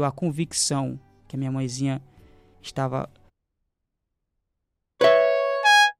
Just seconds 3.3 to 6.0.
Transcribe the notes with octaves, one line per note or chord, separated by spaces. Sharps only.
B4 C#5 E5
G#5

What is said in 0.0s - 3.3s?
a convicção que a minha mãezinha estava